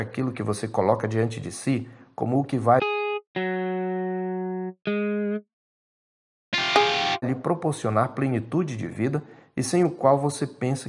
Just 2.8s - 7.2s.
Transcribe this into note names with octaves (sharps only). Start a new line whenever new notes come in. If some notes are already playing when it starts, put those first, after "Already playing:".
G#4
F#3
G#3
F4 G4
G#4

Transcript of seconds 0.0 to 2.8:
aquilo que você coloca diante de si como o que vai